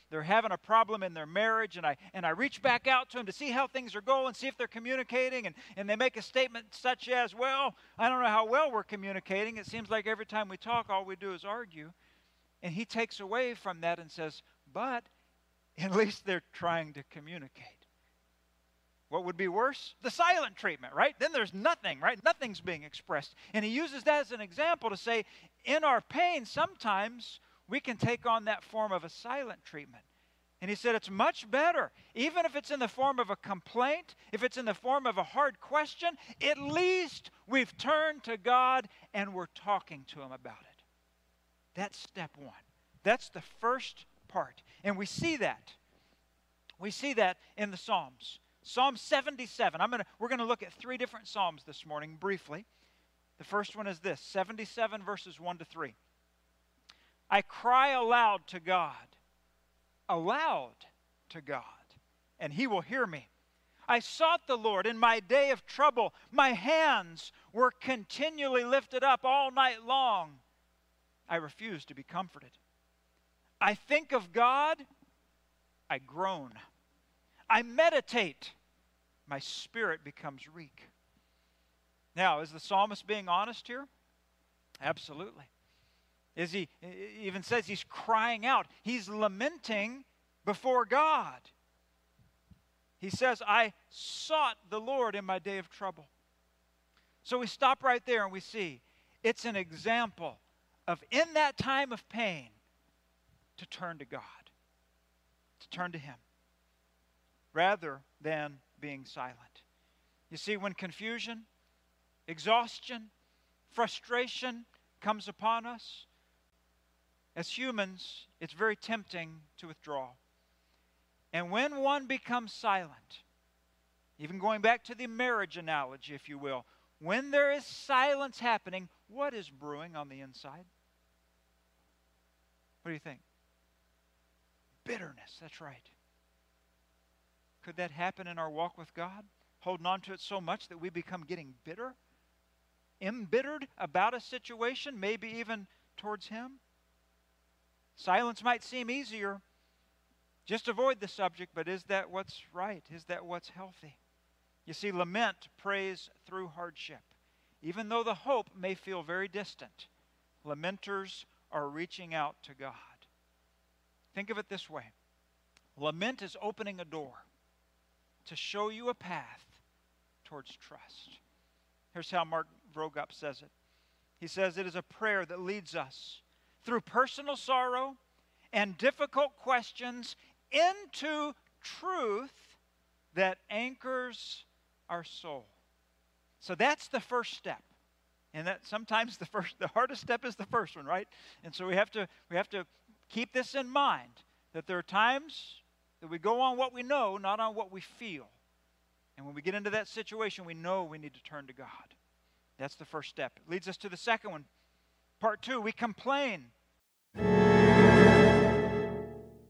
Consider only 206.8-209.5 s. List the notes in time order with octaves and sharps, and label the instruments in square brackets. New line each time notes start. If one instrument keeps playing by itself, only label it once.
[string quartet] D2 A#2 F#3 G#4 A4 E5